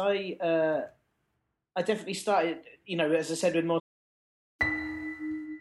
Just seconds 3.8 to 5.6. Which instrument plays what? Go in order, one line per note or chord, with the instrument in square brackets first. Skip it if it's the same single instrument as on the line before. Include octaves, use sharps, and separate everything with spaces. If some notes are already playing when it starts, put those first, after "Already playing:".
[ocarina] D#4 [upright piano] B6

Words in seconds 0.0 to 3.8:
I uh, I definitely started, you know, as I said, with more